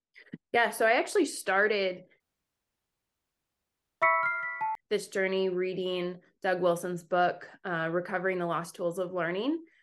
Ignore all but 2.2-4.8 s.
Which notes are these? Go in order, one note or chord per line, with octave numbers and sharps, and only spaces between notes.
E5 B5 C#6 E6 B6 C#7
F6 C7
B6
A5